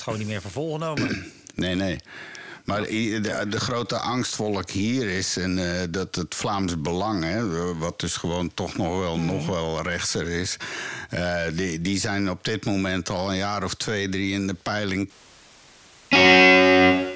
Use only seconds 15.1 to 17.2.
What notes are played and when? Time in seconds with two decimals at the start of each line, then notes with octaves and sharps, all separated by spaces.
16.13 C#4 F#4